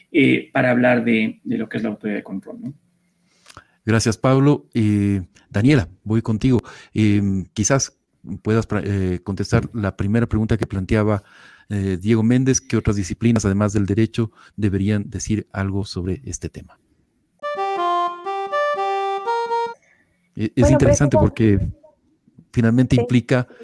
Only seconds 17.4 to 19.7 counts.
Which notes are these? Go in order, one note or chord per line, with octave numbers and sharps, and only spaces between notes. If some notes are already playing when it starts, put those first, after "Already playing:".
D5
G4
F4
G4
D5
G4
A#4
A#4